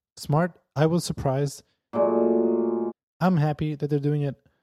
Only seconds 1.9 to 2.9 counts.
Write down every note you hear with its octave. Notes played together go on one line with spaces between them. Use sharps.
A#2 F#3 G#3 A3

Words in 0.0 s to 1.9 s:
smart. I was surprised.